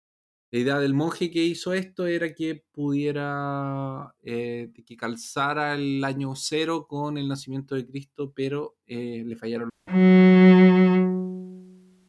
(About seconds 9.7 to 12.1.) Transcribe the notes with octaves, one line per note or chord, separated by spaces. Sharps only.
F#3